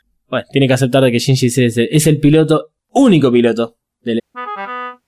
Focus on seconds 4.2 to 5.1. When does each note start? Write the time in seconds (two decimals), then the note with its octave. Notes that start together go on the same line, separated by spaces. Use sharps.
4.36 B3
4.46 G#4
4.56 G3
4.66 B3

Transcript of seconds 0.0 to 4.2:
bueno, tiene que aceptar de que Shinji es, el- es el piloto, único piloto del